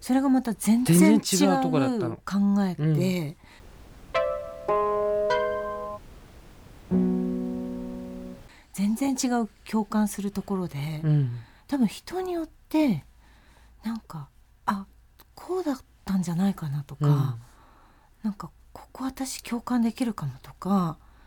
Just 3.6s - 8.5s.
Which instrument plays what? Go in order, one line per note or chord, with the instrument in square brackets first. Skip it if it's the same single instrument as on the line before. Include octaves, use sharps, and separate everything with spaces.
[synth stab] C5 D5 E5
[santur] G#3
[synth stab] B4 C6 G6
[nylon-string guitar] F#3 B3